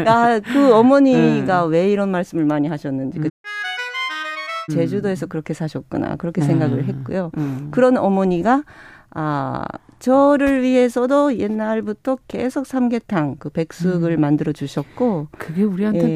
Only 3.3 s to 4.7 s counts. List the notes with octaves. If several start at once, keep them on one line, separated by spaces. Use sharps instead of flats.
G#4
F#5
B4
C6
D#4
D#5
C#6
E5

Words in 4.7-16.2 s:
제주도에서 그렇게 사셨구나 그렇게 생각을 음. 했고요. 음. 그런 어머니가 아 저를 위해서도 옛날부터 계속 삼계탕 그 백숙을 음. 만들어 주셨고 그게 우리한테 예.